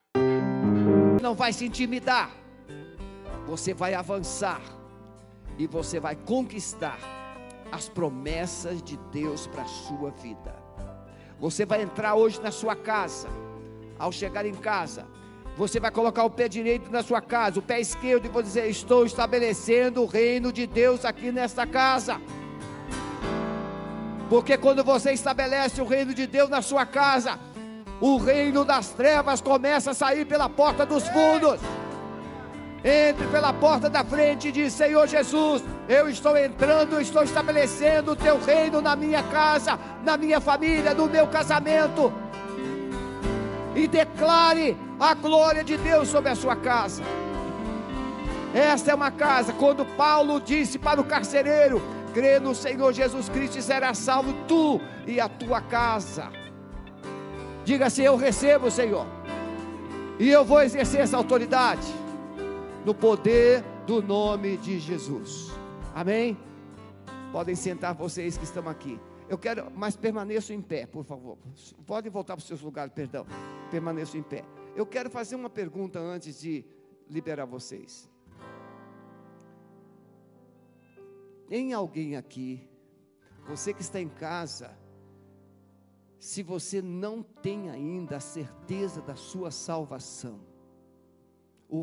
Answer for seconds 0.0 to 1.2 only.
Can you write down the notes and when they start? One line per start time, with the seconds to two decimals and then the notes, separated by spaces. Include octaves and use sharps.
0.15 C3 G4
0.39 G3
0.63 G#2
0.86 D#3 G3